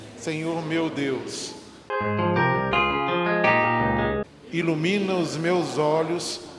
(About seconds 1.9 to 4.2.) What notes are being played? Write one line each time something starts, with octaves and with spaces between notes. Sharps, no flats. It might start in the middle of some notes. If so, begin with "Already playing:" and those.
Already playing: G#4 C5
G#2
F3
C3 G4 A#4
C2
C#2 F4 G#4
C#3
F3
G#3
A#2 D#4 G4
A#2
C#2
G#3